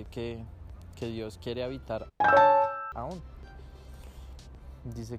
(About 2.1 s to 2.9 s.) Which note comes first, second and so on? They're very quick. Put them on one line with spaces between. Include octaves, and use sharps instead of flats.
G#5 G6 E6 C#5 A5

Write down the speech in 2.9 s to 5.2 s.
aún. Dice